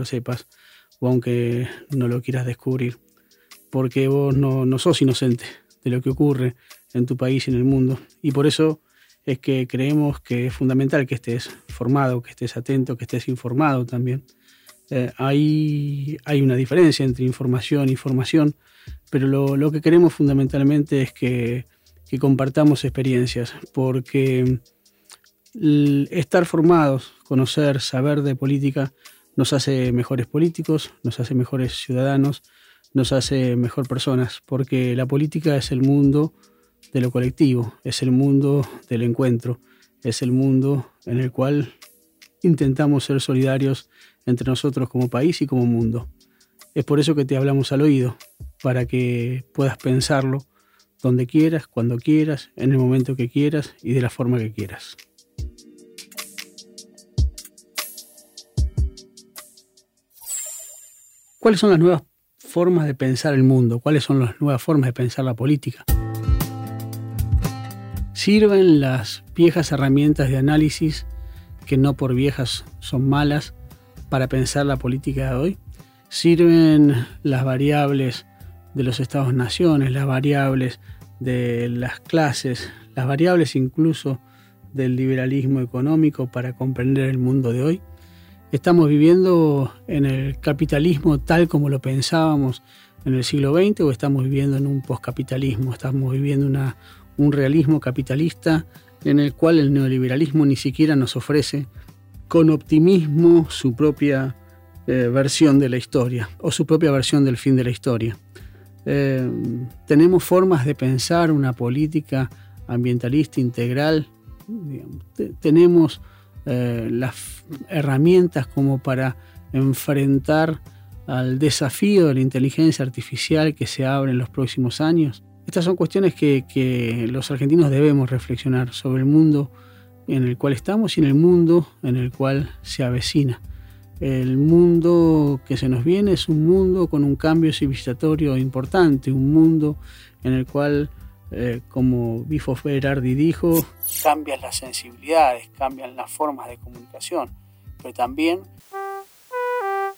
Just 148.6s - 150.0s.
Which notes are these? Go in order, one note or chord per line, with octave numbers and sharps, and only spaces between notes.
G4
B4
G4